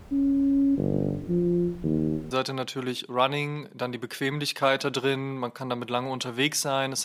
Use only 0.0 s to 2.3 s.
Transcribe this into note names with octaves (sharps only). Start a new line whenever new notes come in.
C#4
G1
F3
D#2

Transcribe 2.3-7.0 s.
Seite natürlich Running, dann die Bequemlichkeit da drin. Man kann damit lange unterwegs sein. Es